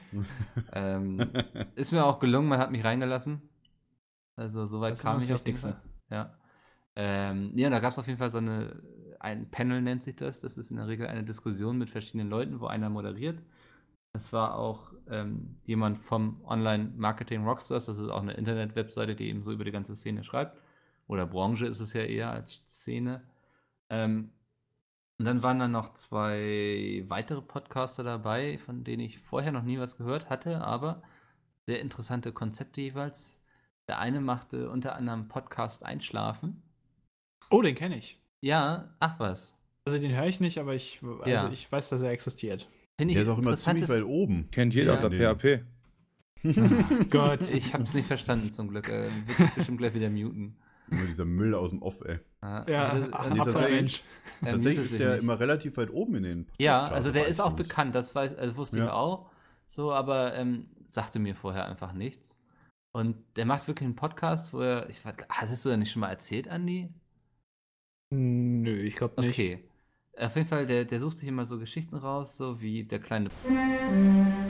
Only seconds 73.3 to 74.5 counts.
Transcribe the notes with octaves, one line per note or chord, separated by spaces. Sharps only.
C4
G3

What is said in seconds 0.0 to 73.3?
ähm, ist mir auch gelungen, man hat mich reingelassen. Also soweit kam ich auf. Fall. Ja. Ähm, ja, da gab es auf jeden Fall so eine, ein Panel nennt sich das. Das ist in der Regel eine Diskussion mit verschiedenen Leuten, wo einer moderiert. Das war auch ähm, jemand vom Online-Marketing Rockstars. Das ist auch eine Internet-Webseite, die eben so über die ganze Szene schreibt. Oder Branche ist es ja eher als Szene. Ähm, und dann waren dann noch zwei weitere Podcaster dabei, von denen ich vorher noch nie was gehört hatte, aber sehr interessante Konzepte jeweils. Der eine machte unter anderem Podcast Einschlafen. Oh, den kenne ich. Ja, ach was. Also den höre ich nicht, aber ich, also Ja. ich weiß, dass er existiert. Finde ich Der ist auch immer ziemlich weit oben. Kennt jeder Ja. unter PHP. Gott. Ich habe es nicht verstanden zum Glück. Äh, wird sich bestimmt gleich wieder muten. Nur dieser Müll aus dem Off, ey. Ja, ja, das- ach, nee, tatsächlich- Tatsächlich ist der nicht. immer relativ weit oben in den Ja, also der ist auch bekannt, das, weiß, also wusste ich Ja. auch. So, aber ähm, sagte mir vorher einfach nichts. Und der macht wirklich einen Podcast, wo er, ich, weiß- hast du da nicht schon mal erzählt, Andi? Nö, ich glaube nicht. Okay. Auf jeden Fall, der, der sucht sich immer so Geschichten raus, so wie der kleine